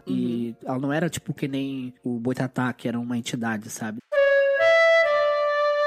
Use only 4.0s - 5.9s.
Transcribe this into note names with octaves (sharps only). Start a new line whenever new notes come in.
D5
C#5
E5
D5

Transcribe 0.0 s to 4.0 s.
E ela não era, tipo, que nem o Boitatá, que era uma entidade, sabe?